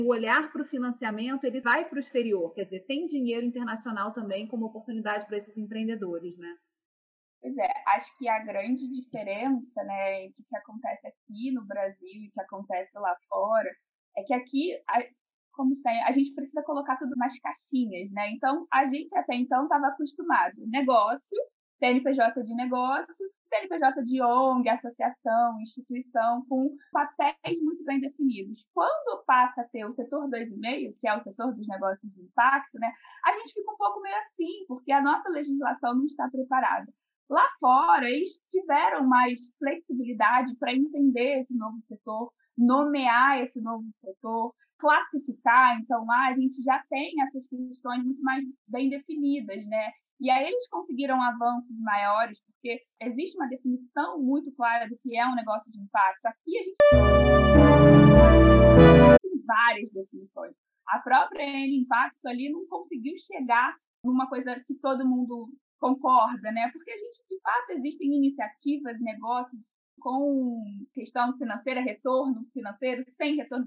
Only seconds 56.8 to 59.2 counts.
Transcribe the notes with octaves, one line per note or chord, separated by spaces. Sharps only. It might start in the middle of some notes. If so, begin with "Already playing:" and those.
Already playing: D5
C#2 B2 G#3 B3
D2 C#3 E3 G#3 D4
B1 B2 A3 E4
D2 C#3 E3 B3 E4 B4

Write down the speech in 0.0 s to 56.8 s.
o olhar para o financiamento, ele vai para o exterior, quer dizer, tem dinheiro internacional também como oportunidade para esses empreendedores, né? Pois é, acho que a grande diferença, né, entre o que acontece aqui no Brasil e o que acontece lá fora, é que aqui, como tem, a gente precisa colocar tudo nas caixinhas, né? Então, a gente até então estava acostumado. Negócio, CNPJ de negócio, CNPJ de ONG, associação, instituição, com papéis muito bem definidos. Quando passa a ter o setor 2,5, que é o setor dos negócios de impacto, né, a gente fica um pouco meio assim, porque a nossa legislação não está preparada. Lá fora, eles tiveram mais flexibilidade para entender esse novo setor, nomear esse novo setor, classificar. Então, lá a gente já tem essas questões muito mais bem definidas, né? E aí eles conseguiram avanços maiores, porque existe uma definição muito clara do que é um negócio de impacto. Aqui a gente